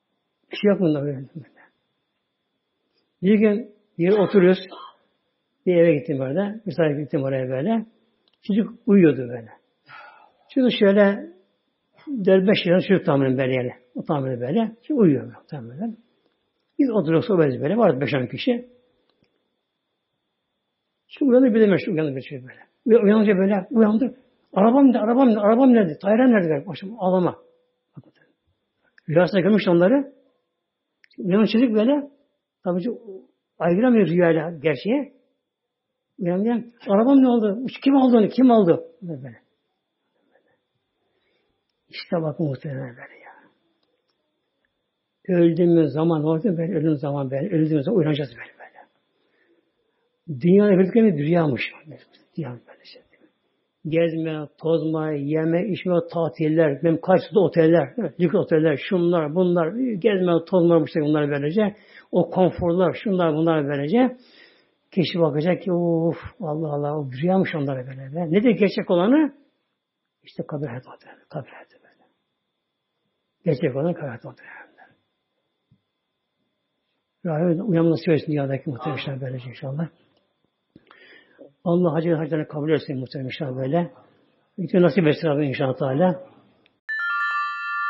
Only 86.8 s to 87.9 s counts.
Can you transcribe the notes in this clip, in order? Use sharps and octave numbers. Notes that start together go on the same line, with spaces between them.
A6
F6
D6
A6
D6